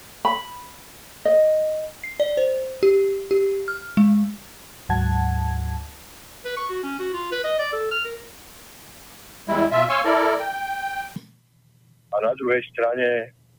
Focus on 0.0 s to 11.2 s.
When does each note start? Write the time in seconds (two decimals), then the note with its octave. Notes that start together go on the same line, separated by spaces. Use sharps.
0.25 B5
1.25 D#5
2.04 C7
2.20 D5
2.37 C5
2.83 G4
3.31 G4
3.68 F6
3.97 G#3
4.89 D2 G#2 F#3 F#5 A5 G#6
6.45 B4
6.57 C#6
6.70 F#4
6.83 C#4
6.99 F#4
7.14 F4
7.32 B4
7.44 D#5
7.59 D5
7.73 A4
7.91 F6
8.05 A#4
9.48 E2 G3 G#3 E4
9.72 B2 F4 E5
9.89 C#5 F5 G#5 C6 C#6 E6
10.05 E4 A4 A#4 D5
10.39 G5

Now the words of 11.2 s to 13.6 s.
a na druhej strane